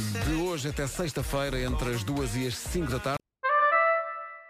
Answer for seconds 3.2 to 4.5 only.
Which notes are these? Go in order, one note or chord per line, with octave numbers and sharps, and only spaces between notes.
C5
D5
D5
E5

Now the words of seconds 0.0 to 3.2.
de hoje até sexta-feira entre as duas e as 5 da tarde.